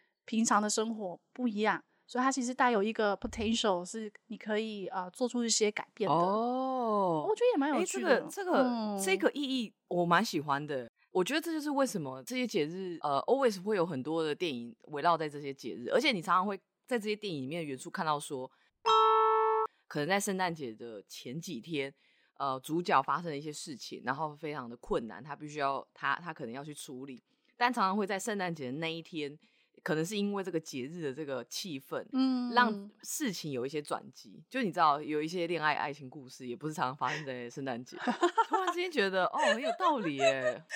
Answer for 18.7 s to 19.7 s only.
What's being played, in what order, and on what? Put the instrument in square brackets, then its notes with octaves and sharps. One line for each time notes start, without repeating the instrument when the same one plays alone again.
[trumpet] A4 [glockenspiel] A#5 C#6 E6